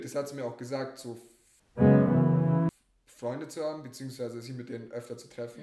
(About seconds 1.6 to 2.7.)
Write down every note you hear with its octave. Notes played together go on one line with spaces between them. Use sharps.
F#2 C#3 G#3 B3
C#3 E3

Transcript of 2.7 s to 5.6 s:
Freunde zu haben, beziehungsweise sich mit denen öfter zu treffen.